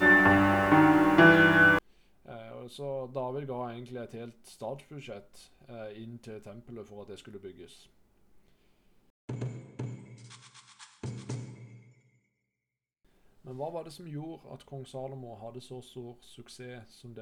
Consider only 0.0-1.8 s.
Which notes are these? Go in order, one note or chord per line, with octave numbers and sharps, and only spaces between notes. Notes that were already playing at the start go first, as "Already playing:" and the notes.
Already playing: G2 F#3 A6
G2
D#3
E3